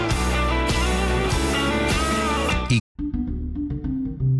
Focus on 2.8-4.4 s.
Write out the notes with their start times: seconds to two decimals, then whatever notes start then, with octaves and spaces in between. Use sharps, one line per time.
2.99 D4
3.14 B3
3.27 D1
3.55 D4
3.70 D3
3.84 C4
4.05 D#3
4.20 C3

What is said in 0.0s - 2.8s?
Y